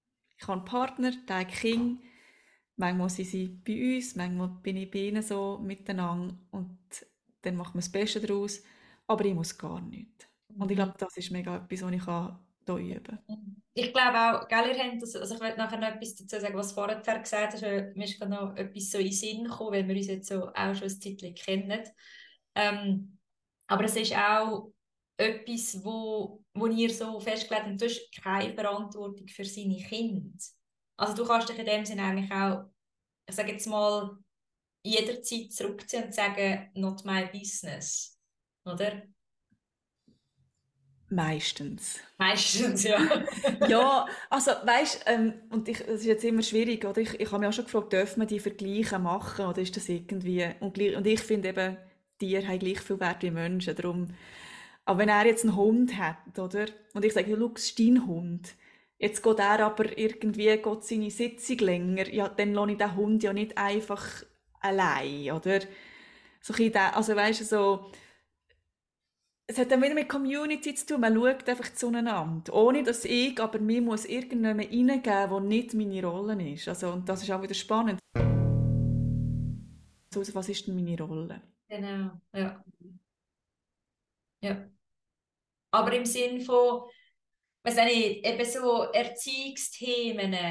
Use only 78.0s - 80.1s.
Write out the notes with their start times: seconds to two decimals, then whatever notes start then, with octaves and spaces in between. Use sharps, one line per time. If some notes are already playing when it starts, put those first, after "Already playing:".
78.15 D#1 A#2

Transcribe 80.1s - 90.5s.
So, was ist denn meine Rolle? Genau, ja. Ja. Aber im Sinn von, weiß nicht, eben so Erziehungsthemen,